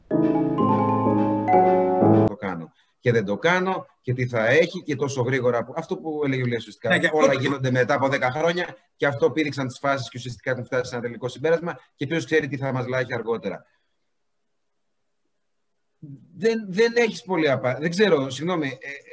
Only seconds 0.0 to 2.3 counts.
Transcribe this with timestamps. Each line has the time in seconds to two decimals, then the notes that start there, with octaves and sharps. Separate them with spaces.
0.11 C#3 E3 A3 D#4 D#5
0.35 G#5
0.58 A2 G#3 C4 C6
0.69 A5
0.79 G#5
0.89 A5
1.06 G#3 D#4 G#4 C#5
1.48 F#5
1.53 F#3 C#4 F#4 C#5 G#5
2.01 A2 E3 G#3 C#4 G#4